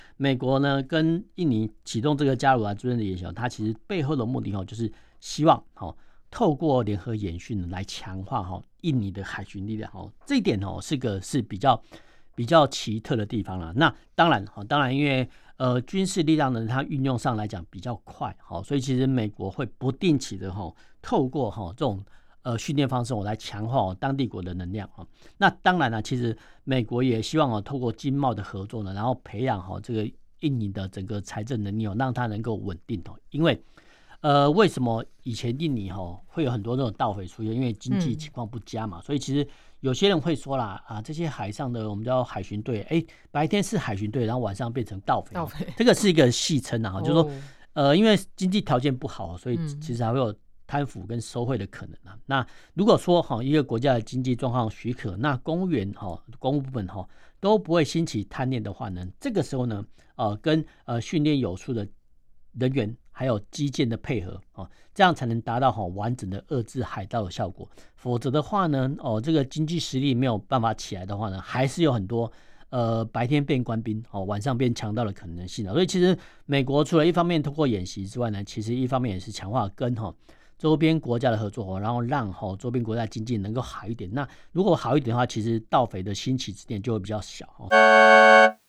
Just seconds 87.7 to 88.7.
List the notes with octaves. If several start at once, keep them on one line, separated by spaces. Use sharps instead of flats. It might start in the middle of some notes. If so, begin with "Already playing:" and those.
A3 C#5 F#5 G6